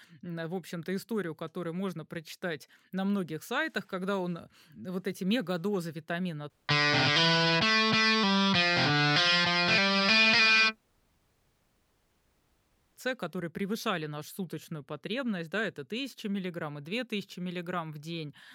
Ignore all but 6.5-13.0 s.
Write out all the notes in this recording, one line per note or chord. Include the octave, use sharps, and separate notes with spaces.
D3
C3
D3
E3
A3
A3
G3
F3
C3
D3
F3
F3
A3
G3
A3
A#3
A3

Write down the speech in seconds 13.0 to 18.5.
С, которые превышали нашу суточную потребность, да, это 1000 миллиграмм и 2000 2000 миллиграмм в день,